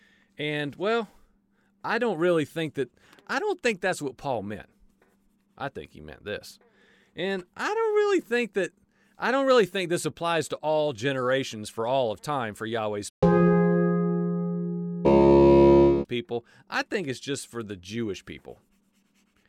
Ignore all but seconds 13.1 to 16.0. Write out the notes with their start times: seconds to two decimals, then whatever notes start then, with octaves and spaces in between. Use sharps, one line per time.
13.23 F3 G#4 C5
15.05 C#2